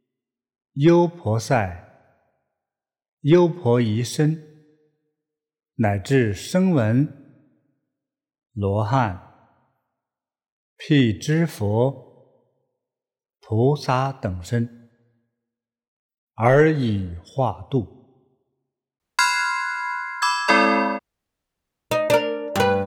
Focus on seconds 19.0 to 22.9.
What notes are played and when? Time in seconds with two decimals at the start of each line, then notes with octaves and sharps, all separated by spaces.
19.19 B5 C6 F6 F#6 G#6 C7
20.22 B5 D6 E6 G#6
20.48 G#3 C4 E4 A4 D5 B5
21.91 D#4
22.10 D4 A#4
22.56 G2 B4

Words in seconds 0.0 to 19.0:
优婆塞、优婆夷身，乃至声闻、罗汉、辟支佛、菩萨等身，而以化度，